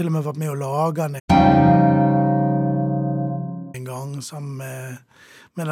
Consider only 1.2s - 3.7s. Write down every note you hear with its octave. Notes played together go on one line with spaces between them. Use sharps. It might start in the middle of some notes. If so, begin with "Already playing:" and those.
C#3 F3 G3 D#4 G5